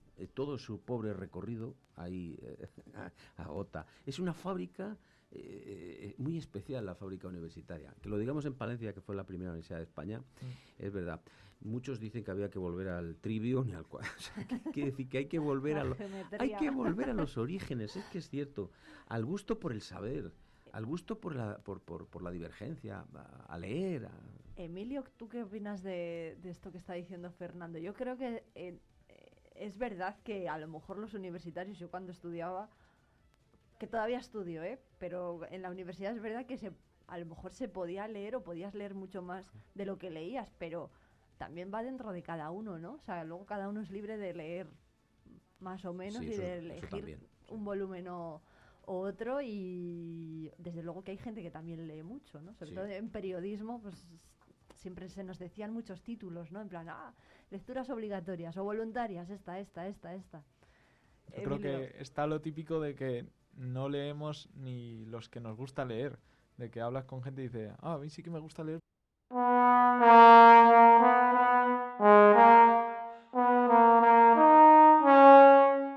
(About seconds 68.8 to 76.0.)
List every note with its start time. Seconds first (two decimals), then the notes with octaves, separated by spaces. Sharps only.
69.33 B3
70.00 A#3
70.67 A#3
71.00 B3
71.34 B3
72.01 G#3
72.34 A#3
73.35 B3
73.68 A#3
74.02 A#3
74.36 D#4
75.02 C#4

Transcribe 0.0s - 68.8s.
Eh, todo su pobre recorrido ahí eh, agota. Es una fábrica eh, muy especial, la fábrica universitaria. Que lo digamos en Palencia, que fue la primera universidad de España, es verdad. Muchos dicen que había que volver al trivium y al cual. O sea, que, quiere decir que hay que volver a lo, hay que volver a los orígenes. Es que es cierto. Al gusto por el saber al gusto por la, por, por, por la divergencia, a, a leer. A... Emilio, ¿tú qué opinas de, de, esto que está diciendo Fernando? Yo creo que eh, es verdad que a lo mejor los universitarios, yo cuando estudiaba, que todavía estudio, ¿eh? pero en la universidad es verdad que se, a lo mejor se podía leer o podías leer mucho más de lo que leías, pero también va dentro de cada uno, ¿no? O sea, luego cada uno es libre de leer más o menos Sí, y de eso elegir también, un volumen o, o otro y desde luego que hay gente que también lee mucho, ¿no? Sobre Sí. todo en periodismo, pues siempre se nos decían muchos títulos, ¿no? En plan, ah, lecturas obligatorias o voluntarias, esta, esta, esta, esta. Yo creo que está lo típico de que no leemos ni los que nos gusta leer. De que hablas con gente y dice, ah, a mí sí que me gusta leer,